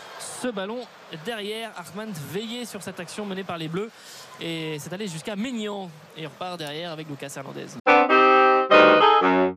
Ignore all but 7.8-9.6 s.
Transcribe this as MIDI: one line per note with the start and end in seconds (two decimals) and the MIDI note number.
7.86 8.03 59
7.86 8.03 60
7.86 8.03 62
8.10 8.61 60
8.10 8.61 63
8.10 8.61 67
8.70 8.95 38
8.70 8.95 51
8.70 8.95 55
8.70 8.95 71
8.70 8.95 72
8.70 8.95 75
9.00 9.16 63
9.00 9.16 68
9.00 9.16 69
9.21 9.45 42